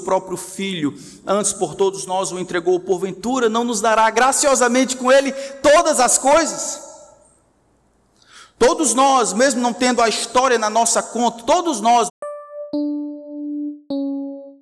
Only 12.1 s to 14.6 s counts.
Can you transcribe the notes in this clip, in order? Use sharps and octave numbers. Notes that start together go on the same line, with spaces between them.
D5
D4
C#4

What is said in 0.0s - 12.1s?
próprio filho, antes por todos nós o entregou, porventura não nos dará graciosamente com ele todas as coisas? Todos nós, mesmo não tendo a história na nossa conta, todos nós,